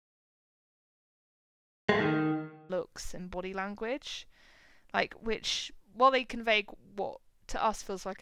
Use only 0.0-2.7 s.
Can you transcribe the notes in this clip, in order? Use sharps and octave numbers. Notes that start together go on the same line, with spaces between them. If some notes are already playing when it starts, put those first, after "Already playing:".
G#3
A3
D#3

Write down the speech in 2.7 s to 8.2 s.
looks and body language, like which while they convey what to us feels like